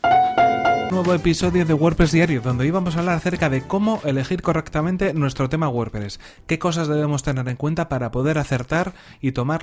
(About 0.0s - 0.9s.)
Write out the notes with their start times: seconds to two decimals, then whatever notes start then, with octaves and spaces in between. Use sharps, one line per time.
0.04 F5
0.11 F#5
0.38 F5
0.65 F5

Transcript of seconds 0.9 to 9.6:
nuevo episodio de WordPress Diario, donde hoy vamos a hablar acerca de cómo elegir correctamente nuestro tema WordPress, qué cosas debemos tener en cuenta para poder acertar y tomar